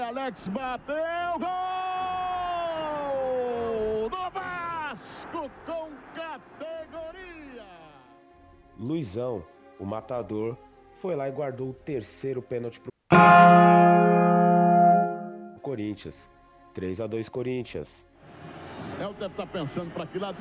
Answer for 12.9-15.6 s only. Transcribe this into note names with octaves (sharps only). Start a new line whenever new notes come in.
F3 G#3 F4 G#4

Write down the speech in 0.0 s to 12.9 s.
Alex, bateu, gol do Vasco com categoria. Luizão, o matador, foi lá e guardou o terceiro pênalti para